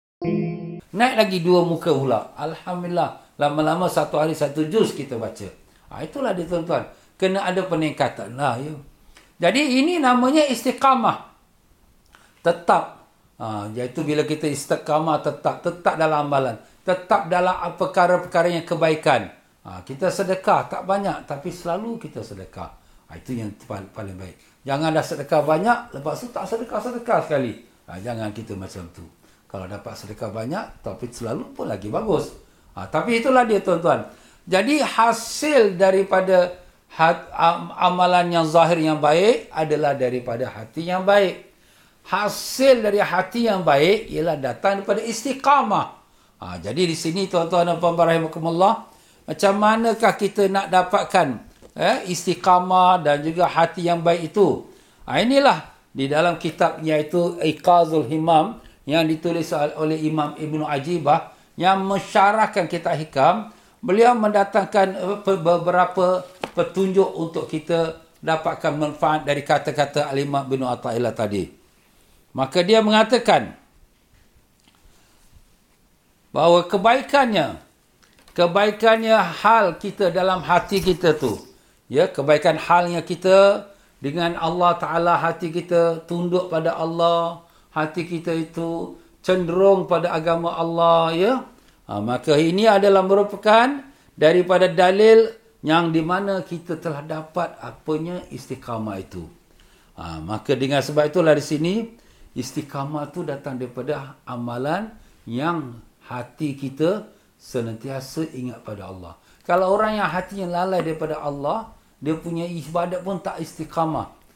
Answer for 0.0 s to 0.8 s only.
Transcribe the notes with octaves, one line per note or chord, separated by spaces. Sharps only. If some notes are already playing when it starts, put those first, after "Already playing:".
E3 G#3 F4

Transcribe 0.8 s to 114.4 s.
Naik lagi dua muka pula. Alhamdulillah. Lama-lama satu hari satu juz kita baca. Ha, itulah dia tuan-tuan. Kena ada peningkatan lah. Ya. Jadi ini namanya istiqamah. Tetap. Ha, iaitu bila kita istiqamah tetap. Tetap dalam amalan tetap dalam perkara-perkara yang kebaikan. Ha, kita sedekah tak banyak tapi selalu kita sedekah. Ha, itu yang paling baik. Jangan dah sedekah banyak lepas tu tak sedekah-sedekah sekali. Ha, jangan kita macam tu. Kalau dapat sedekah banyak tapi selalu pun lagi bagus. Ha, tapi itulah dia tuan-tuan. Jadi hasil daripada hat, amalan yang zahir yang baik adalah daripada hati yang baik. Hasil dari hati yang baik ialah datang daripada istiqamah. Ha, jadi di sini tuan-tuan dan puan-puan rahimakumullah, macam manakah kita nak dapatkan eh, istiqamah dan juga hati yang baik itu? Ha, inilah di dalam kitab iaitu Iqazul Himam yang ditulis oleh Imam Ibnu Ajibah yang mensyarahkan kitab hikam, beliau mendatangkan eh, beberapa petunjuk untuk kita dapatkan manfaat dari kata-kata Al-Imam Ibnu Athaillah tadi. Maka dia mengatakan, bahawa kebaikannya kebaikannya hal kita dalam hati kita tu ya kebaikan halnya kita dengan Allah taala hati kita tunduk pada Allah hati kita itu cenderung pada agama Allah ya ha, maka ini adalah merupakan daripada dalil yang di mana kita telah dapat apanya istiqamah itu ha, maka dengan sebab itulah di sini istiqamah itu datang daripada amalan yang hati kita senantiasa ingat pada Allah. Kalau orang yang hatinya lalai daripada Allah, dia punya ibadat pun tak istiqamah.